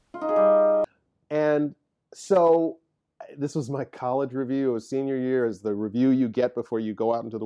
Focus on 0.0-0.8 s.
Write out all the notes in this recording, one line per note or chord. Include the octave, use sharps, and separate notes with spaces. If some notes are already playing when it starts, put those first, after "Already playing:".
F4
D#4
G#4
G3